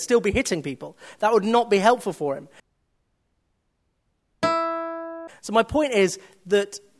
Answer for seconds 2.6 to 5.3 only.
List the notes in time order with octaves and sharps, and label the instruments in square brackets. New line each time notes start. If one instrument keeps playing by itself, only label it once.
[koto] E4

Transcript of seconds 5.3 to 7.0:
So my point is that